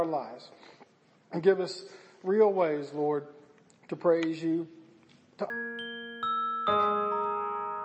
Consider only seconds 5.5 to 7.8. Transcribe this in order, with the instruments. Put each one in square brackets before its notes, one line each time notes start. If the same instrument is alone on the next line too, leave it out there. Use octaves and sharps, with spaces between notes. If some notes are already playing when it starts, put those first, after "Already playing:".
Already playing: [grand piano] A#3 [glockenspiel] G#6
[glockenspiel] G7
E6
[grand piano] G#3 [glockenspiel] D#6
[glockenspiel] A#5
A#5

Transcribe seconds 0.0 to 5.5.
lives and give us real ways, Lord, to praise you, to